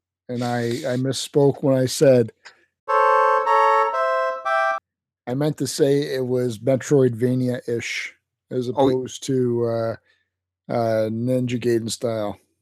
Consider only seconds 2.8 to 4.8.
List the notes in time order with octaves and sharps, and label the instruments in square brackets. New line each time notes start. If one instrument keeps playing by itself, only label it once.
[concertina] A4 C5 C#5
A4 C#5 A#5
C5 E5
E5 G5 D6